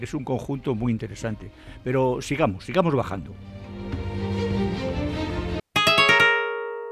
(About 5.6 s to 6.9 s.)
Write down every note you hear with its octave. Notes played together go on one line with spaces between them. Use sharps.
G#4
E5
C#5
A#4
A#4